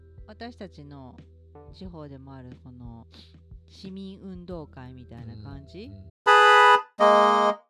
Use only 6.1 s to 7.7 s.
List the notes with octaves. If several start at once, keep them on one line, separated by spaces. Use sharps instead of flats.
G#4 B4 A5 B5
G#3 A#3 D#5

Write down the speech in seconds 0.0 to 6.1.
私たちの地方でもあるこの市民運動会みたいな感じ